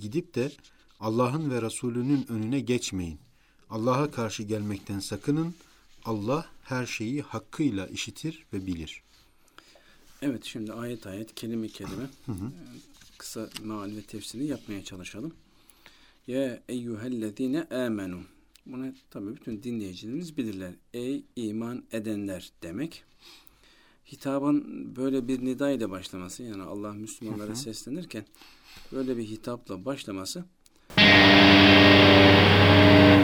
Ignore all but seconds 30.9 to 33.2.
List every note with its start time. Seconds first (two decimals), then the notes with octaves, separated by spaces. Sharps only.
30.98 G2 G#3